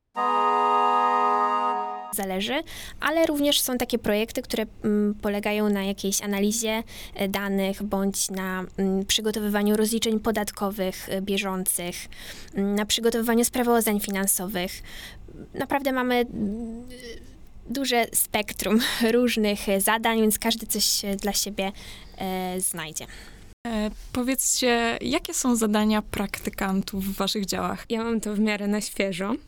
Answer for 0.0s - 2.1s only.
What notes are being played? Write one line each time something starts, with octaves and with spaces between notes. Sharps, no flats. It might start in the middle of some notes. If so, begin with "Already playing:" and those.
G#3 B3 G#4 A#5